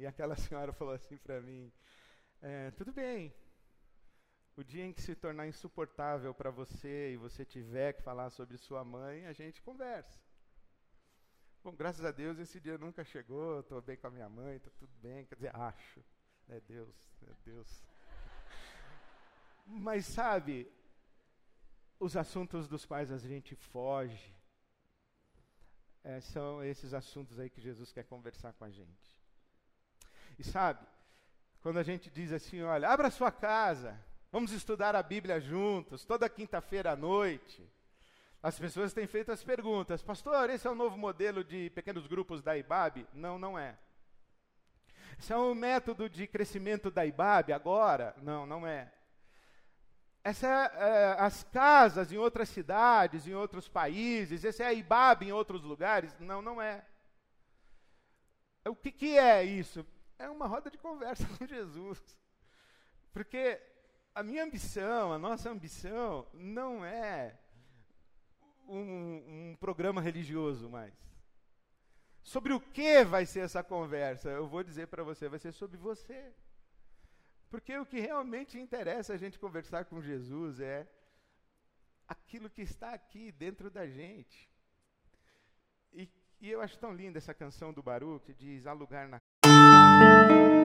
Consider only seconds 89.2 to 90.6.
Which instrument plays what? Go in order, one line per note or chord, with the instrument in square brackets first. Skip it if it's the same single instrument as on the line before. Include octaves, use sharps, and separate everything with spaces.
[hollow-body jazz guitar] D3 [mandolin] A4
[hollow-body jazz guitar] G2
A3
D#4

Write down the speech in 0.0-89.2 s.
E aquela senhora falou assim para mim: é, tudo bem, o dia em que se tornar insuportável para você e você tiver que falar sobre sua mãe, a gente conversa. Bom, graças a Deus esse dia nunca chegou, estou bem com a minha mãe, está tudo bem, quer dizer, acho. É Deus, é Deus. Mas sabe, os assuntos dos quais a gente foge, é, são esses assuntos aí que Jesus quer conversar com a gente. E sabe, quando a gente diz assim, olha, abra sua casa, vamos estudar a Bíblia juntos, toda quinta-feira à noite. As pessoas têm feito as perguntas, pastor, esse é o novo modelo de pequenos grupos da IBAB? Não, não é. Esse é o método de crescimento da IBAB agora? Não, não é. Essa é, as casas em outras cidades, em outros países, esse é a IBAB em outros lugares? Não, não é. O que, que é isso? É uma roda de conversa com Jesus. Porque a minha ambição, a nossa ambição, não é um, um programa religioso mais. Sobre o que vai ser essa conversa? Eu vou dizer para você, vai ser sobre você. Porque o que realmente interessa a gente conversar com Jesus é aquilo que está aqui dentro da gente. E, e eu acho tão linda essa canção do Baru que diz: há lugar na